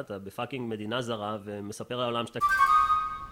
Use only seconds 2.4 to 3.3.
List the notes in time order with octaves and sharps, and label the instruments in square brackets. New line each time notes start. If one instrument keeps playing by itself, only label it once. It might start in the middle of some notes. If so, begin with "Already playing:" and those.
[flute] D6
G6
C#6
D#6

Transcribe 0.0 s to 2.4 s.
אתה ב fucking מדינה זרה ומספר לעולם שאתה